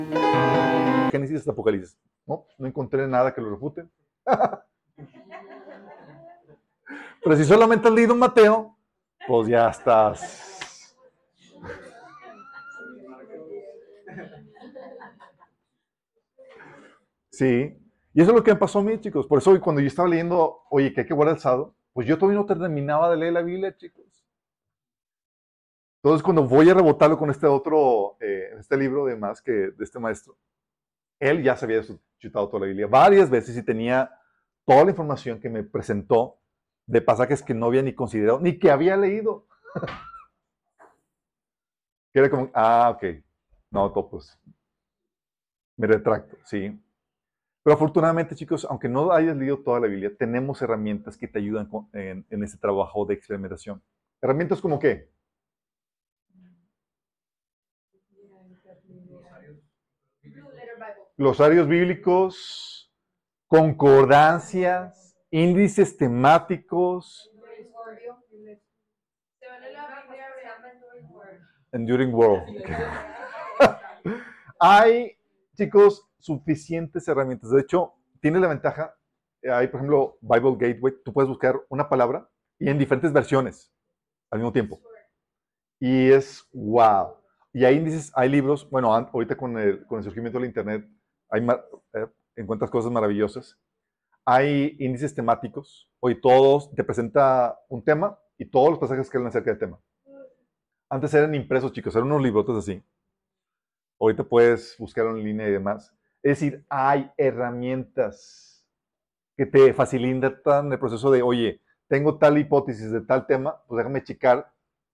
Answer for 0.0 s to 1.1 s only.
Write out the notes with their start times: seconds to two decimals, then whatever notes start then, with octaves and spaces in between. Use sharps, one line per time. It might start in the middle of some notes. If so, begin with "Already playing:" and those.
Already playing: D#3
0.12 D#3 B4
0.22 G#4
0.33 C3
0.54 C3 B4
0.76 D#3
0.86 C4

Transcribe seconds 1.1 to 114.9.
Génesis hasta Apocalipsis. No, no encontré nada que lo refute. Pero si solamente has leído Mateo, pues ya estás. Sí, y eso es lo que me pasó a mí, chicos. Por eso cuando yo estaba leyendo, oye, que hay que guardar el sábado, pues yo todavía no terminaba de leer la Biblia, chicos. Entonces, cuando voy a rebotarlo con este otro, eh, este libro de más que de este maestro, él ya se había chutado toda la Biblia varias veces y tenía toda la información que me presentó de pasajes que no había ni considerado, ni que había leído. que era como, ah, ok, no, pues, me retracto, sí. Pero afortunadamente, chicos, aunque no hayas leído toda la Biblia, tenemos herramientas que te ayudan en, en ese trabajo de experimentación. Herramientas como qué? Glosarios bíblicos, concordancias, índices temáticos. Enduring World. Hay, chicos, suficientes herramientas. De hecho, tiene la ventaja, eh, hay por ejemplo Bible Gateway, tú puedes buscar una palabra y en diferentes versiones al mismo tiempo. Y es wow. Y hay índices, hay libros, bueno, ahorita con el, con el surgimiento del Internet, hay, eh, encuentras cosas maravillosas. Hay índices temáticos, hoy todos te presenta un tema y todos los pasajes que hablan acerca del tema. Antes eran impresos, chicos, eran unos librotes así. Ahorita puedes buscarlo en línea y demás. Es decir, hay herramientas que te facilitan el proceso de, oye, tengo tal hipótesis de tal tema, pues déjame checar